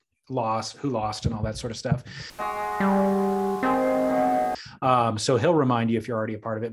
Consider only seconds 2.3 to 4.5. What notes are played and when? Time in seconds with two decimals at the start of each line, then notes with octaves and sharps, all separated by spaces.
2.39 G#3 F#4 G#4
2.80 G3
3.63 D#3 C4 G#4
4.09 B2 F#3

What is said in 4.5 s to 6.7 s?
Um, so he'll remind you if you're already a part of it.